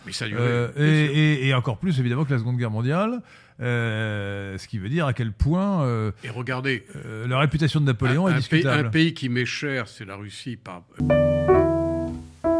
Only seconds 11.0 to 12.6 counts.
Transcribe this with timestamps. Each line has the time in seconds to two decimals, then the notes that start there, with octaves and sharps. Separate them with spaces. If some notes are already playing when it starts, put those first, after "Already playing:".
Already playing: E2 D3
11.10 D5
11.48 F#4
11.54 E4
12.44 E4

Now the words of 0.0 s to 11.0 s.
Mais ça. Euh, et, et- et encore plus évidemment que la Seconde Guerre mondiale, euh, ce qui veut dire à quel point euh, Et regardez, la réputation de Napoléon un, est un pays, discutable. un pays qui m'est cher, c'est la Russie. Par,